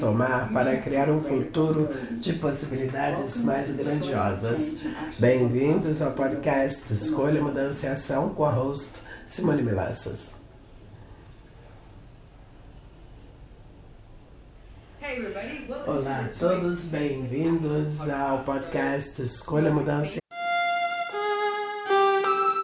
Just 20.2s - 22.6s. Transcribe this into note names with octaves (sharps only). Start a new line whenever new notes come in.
F5
G#4
G4
E6